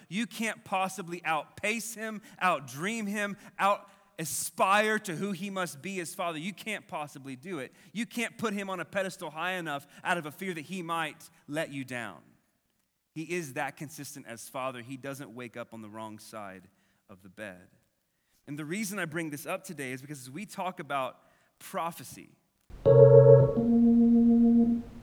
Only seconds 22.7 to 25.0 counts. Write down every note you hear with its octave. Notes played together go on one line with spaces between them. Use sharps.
C3 A4 A#4 C#5
A#3